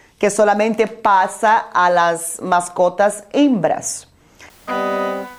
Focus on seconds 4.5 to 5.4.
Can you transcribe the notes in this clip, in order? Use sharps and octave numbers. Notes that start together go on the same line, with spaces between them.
G3 B3 C4 D#5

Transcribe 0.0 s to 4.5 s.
que solamente pasa a las mascotas hembras.